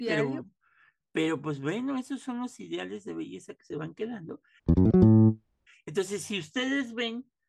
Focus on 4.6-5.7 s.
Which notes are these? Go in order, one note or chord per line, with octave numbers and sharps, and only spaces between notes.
E2
F#2
A2
F#3
A2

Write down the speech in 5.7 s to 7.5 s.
Entonces, si ustedes ven